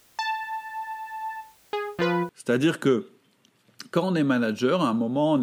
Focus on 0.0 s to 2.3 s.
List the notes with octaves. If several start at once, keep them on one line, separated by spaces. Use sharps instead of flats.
A5
G#4
F3 F4 B4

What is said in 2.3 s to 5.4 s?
C'est-à-dire que quand on est manager, à un moment, on